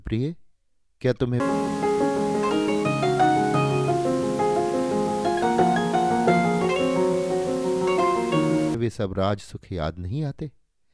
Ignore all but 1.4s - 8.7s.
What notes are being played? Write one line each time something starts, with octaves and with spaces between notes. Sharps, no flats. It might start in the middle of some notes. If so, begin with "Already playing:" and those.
Already playing: C#4 G#4 C5
G#3
G#3
G#4
C#4
G#3
G#3
C5
D#4 A#4
G#3 C#5
C#3 D#5
F#4 F5
D#4 F#5
G#3
C#3 D#5
F#4
F4
C4
G#3
G#4
F4
C4
G#3
G#4
F4 G#5
G#5
A#3 F#5
F3 F#5
G#4 G#5
F4 F#5
A#3
F3 F5
G#4
F#4 C#5
C5
C4 C#5
F#3
F#3
F#4
C4
F#3
F#3
C#5
F4 C5
A#3
D#3 C#5
D#3